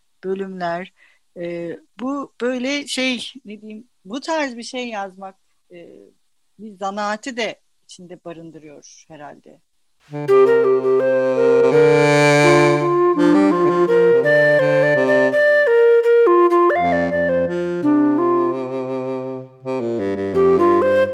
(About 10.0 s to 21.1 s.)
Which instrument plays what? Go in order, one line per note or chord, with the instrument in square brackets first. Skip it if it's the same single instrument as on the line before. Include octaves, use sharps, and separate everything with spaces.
[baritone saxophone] D3
[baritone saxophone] C3 [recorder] G4
[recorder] A#4
G4
G4
C5
A#4
[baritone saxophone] C3
[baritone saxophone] D3 [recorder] A#4
[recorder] F4
F4
[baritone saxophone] F3 [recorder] D4
[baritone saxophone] G3
[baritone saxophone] F3 [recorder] F4
[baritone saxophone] D3
F3
[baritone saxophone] F3 [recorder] A#4
[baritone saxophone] C3
[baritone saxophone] D3 [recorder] D5
[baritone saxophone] D3 [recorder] C5
[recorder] D5
[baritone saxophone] C3
[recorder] D5
D5
A#4
A#4
F4
F4
D5
[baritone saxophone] F2 [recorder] F5
[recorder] D5
[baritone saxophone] F2 [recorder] D5
[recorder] C5
[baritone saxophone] F3
[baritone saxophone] C3 [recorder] D4
[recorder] F4
[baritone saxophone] C3
A#2
G2
G2
[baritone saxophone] F2 [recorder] G4
[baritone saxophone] G2 [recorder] F4
[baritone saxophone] G2 [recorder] C5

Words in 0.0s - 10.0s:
bölümler. Ee, bu böyle şey ne diyeyim bu tarz bir şey yazmak e, bir zanaati de içinde barındırıyor herhalde.